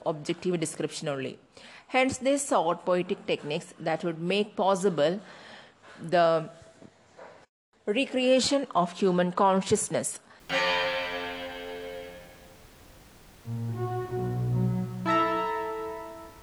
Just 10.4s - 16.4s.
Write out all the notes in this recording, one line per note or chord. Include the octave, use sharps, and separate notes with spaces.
F2 C4
A#2
F#4
B1
F#3
E4 A4 E5 A#5